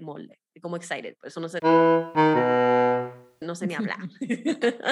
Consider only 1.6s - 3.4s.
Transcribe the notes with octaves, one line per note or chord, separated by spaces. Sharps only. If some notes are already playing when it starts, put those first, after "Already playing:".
E3
D#3
B2